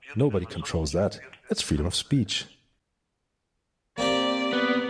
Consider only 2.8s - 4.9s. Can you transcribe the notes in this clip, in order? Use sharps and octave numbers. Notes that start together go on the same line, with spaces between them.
A#3 C4 G4 D5
B3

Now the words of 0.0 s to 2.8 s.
nobody controls that. It's freedom of speech.